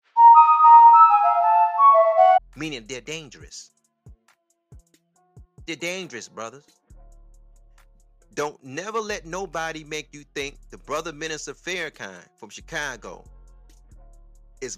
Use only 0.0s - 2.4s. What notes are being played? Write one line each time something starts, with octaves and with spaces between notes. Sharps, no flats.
A#5
D#6
A#5
E6
G#5
F5
A5
C#6
E5
F#5